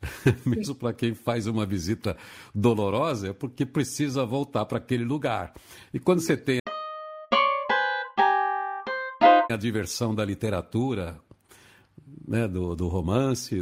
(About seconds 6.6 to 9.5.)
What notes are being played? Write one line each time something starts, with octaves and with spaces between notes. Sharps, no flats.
D#5
C#5 D5 C6 C#6
B4 C5 G#5
G4 G#5 A#5
C5
D#4 F4 B4 C5